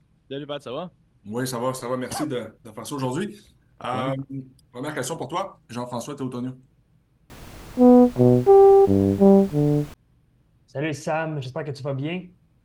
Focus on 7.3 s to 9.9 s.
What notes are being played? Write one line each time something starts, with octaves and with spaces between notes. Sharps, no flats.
B3
B2
G4
G2
G3
D3